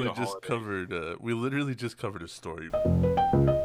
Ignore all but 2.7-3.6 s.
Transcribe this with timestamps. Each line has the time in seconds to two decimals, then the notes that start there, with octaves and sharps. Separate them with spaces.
2.73 D#5
2.85 F1
3.03 B4
3.17 G5
3.33 C#2
3.47 D#5